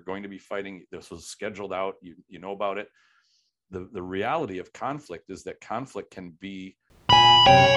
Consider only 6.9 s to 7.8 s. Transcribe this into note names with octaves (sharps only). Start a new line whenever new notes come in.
A#2 G#5 B5
F#2 C3 C#5 G5